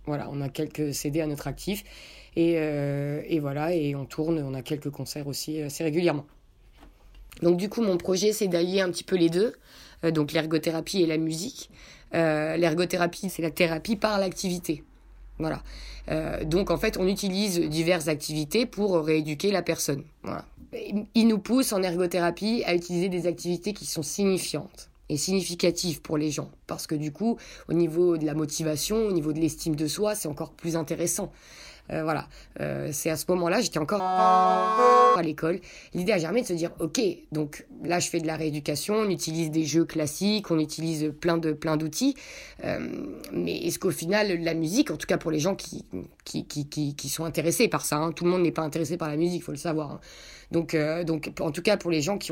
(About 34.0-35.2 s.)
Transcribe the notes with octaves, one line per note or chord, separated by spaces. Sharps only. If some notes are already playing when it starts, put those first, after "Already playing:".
Already playing: F#3
A3
A3
B3